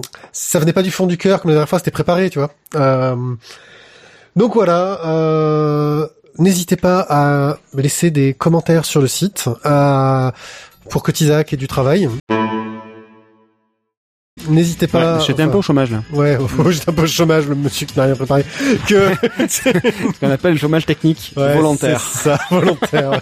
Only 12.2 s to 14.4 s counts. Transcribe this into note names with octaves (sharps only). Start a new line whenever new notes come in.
A2